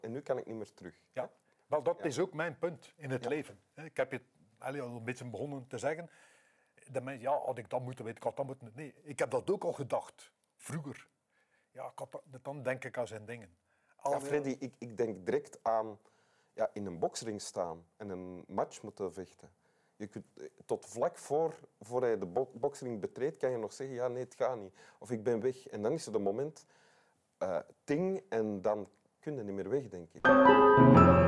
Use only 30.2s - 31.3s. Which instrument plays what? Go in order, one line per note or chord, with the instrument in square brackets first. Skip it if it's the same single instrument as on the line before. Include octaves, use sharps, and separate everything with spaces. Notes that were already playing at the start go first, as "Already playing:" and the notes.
[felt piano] C4 G6 [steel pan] C#5 A5 D#6
[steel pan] G#4 A5 B5
[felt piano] D#2 C3
F2 E6
[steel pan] C#5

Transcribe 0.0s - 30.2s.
En nu kan ik niet meer terug. Ja, wel, dat is ook mijn punt in het leven. Ik heb je allee, al een beetje begonnen te zeggen. De mensen, ja, had ik dat moeten weten, ik had dat moeten... Nee, ik heb dat ook al gedacht, vroeger. Ja, dat, dan denk ik aan zijn dingen. Ja, Al- Freddy, ik, ik denk direct aan ja, in een boksring staan en een match moeten vechten. Je kunt, eh, tot vlak voor, voor hij de bo- boksring betreedt, kan je nog zeggen, ja, nee, het gaat niet. Of ik ben weg. En dan is er een moment, eh, ting, en dan kun je niet meer weg, denk ik.